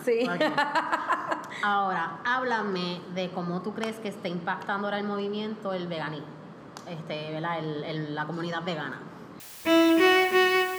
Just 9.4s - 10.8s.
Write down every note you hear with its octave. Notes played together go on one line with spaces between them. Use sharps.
E4
F#4
F#4